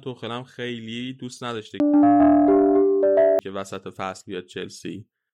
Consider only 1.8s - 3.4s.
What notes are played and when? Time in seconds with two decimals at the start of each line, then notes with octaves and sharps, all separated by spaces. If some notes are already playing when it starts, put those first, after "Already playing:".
Already playing: D4 D5
1.94 D4
2.03 F5
2.20 D4 E5
2.48 G4
2.75 G4
3.03 D5
3.17 E5